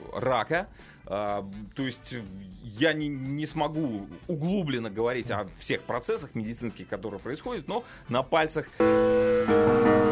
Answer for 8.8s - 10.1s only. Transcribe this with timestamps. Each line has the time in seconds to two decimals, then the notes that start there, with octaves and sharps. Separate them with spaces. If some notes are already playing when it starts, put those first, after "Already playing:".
Already playing: A2 B4
9.48 G#2 A#4
9.67 B2
9.85 G#2